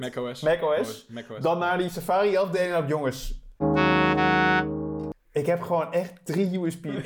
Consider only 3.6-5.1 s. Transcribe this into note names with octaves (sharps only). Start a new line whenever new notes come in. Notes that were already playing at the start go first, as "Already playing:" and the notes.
Already playing: D#2 D#3 G#3 C#4
F#3 F#4
F#3 F#4